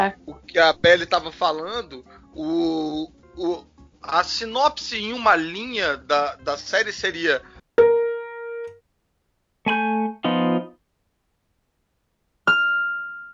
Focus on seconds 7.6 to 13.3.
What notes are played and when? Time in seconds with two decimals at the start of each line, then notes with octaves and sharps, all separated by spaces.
7.78 A#4
9.66 A3 G#5 B5 G6
10.24 F3 B3 D#4 F4
12.47 F6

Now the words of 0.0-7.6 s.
É. o que a Pele estava falando, o, o- a sinopse em uma linha da, da série seria: